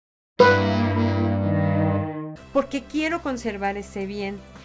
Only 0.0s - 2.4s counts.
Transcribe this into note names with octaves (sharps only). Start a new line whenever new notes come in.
G2 G3 A#3 E4 B4
D#3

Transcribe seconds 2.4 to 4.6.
porque quiero conservar ese bien.